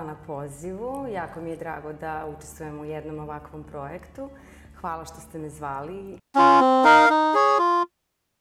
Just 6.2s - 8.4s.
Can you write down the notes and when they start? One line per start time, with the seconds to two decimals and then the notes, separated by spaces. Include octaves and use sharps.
6.35 C#4 F4
6.60 C4
6.84 D#4 A#4 F5
7.10 D#4
7.34 G#4 C#5
7.58 F4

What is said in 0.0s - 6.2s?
na pozivu. Jako mi je drago da učestvujem u jednom ovakvom projektu. Hvala što ste me zvali